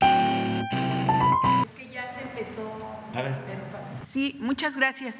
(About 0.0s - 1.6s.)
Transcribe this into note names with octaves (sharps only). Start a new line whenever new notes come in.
A2 F#3 C4 F#4 G5
C3 F#3 C4 E4 G4
A5
B5
C6
B2 F#3 C4 B5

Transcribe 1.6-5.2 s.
Es que ya se empezó A ver. Sí, muchas gracias.